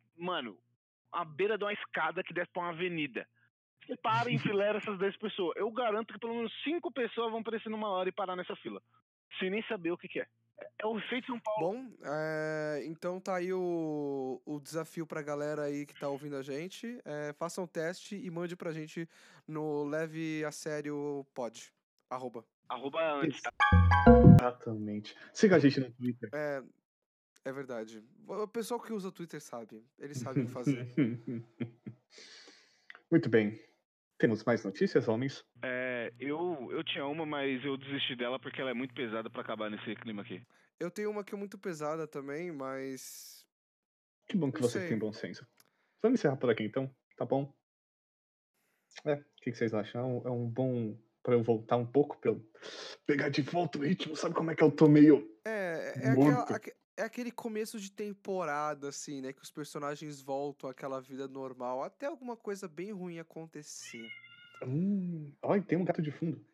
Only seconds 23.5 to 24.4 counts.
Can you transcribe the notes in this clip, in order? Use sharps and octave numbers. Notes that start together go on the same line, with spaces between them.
G#5 C#6 D6 G6 G#6
F2
G#5 B5 C#6 G6
C2 A#3 B4 F5
G#2 B2 D3 F3 F#3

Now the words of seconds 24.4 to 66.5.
Exatamente. Siga a gente no Twitter. É, é verdade. O pessoal que usa Twitter sabe. Eles sabem o que fazer. Muito bem. Temos mais notícias, homens? É, eu, eu tinha uma, mas eu desisti dela porque ela é muito pesada pra acabar nesse clima aqui. Eu tenho uma que é muito pesada também, mas. Que bom que Não você sei. tem bom senso. Vamos encerrar por aqui então, tá bom? É, o que, que vocês acham? É um, é bom pra eu voltar um pouco, pra eu pegar de volta o ritmo, sabe como é que eu tô meio. É, é, aquela- aque- é aquele começo de temporada, assim, né? Que os personagens voltam àquela vida normal até alguma coisa bem ruim acontecer. Hum, olha, tem um gato de fundo.